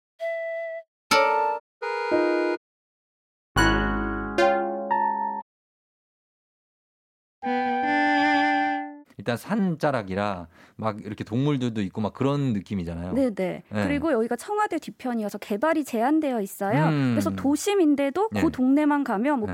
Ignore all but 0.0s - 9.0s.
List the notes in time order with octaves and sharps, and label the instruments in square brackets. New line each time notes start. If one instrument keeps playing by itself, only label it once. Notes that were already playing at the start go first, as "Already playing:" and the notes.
[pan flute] E5
[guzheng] A4 A#4 D5 [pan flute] A5
[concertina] G#4 A#4 B4
[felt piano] D#4 [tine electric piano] F4
[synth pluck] G#1 F#6 [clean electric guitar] G#3 C#4 F#4 [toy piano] E4 B5 C#6
[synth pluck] F4 [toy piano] C#5 G5
[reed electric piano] A5 A#5
[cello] B3 [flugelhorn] G5
[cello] D4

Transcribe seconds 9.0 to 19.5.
일단 산자락이라 막 이렇게 동물들도 있고 막 그런 느낌이잖아요. 네네. 네. 그리고 여기가 청와대 뒤편이어서 개발이 제한되어 있어요. 음. 그래서 도심인데도 네. 그 동네만 가면 뭐 네.